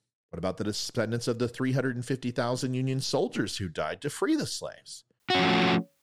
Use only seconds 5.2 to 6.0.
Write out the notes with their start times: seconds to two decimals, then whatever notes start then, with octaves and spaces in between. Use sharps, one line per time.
5.30 F#4
5.35 C#4
5.39 F3
5.44 A3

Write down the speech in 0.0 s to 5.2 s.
What about the descendants of the 350,000 Union soldiers who died to free the slaves?